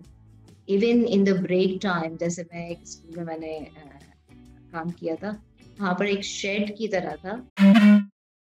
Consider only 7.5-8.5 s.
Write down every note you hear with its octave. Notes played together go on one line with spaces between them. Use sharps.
G3
A#3
G#3